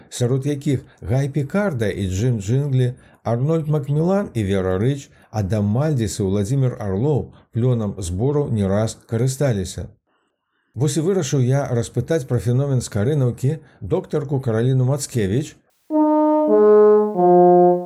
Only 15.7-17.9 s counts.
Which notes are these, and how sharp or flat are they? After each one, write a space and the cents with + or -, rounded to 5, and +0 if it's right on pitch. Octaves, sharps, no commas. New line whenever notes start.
D#4 -35
G#3 +25
F3 +30